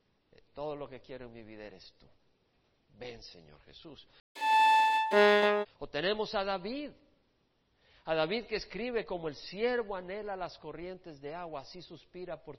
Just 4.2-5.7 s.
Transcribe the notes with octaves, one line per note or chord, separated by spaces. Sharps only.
A5
G#3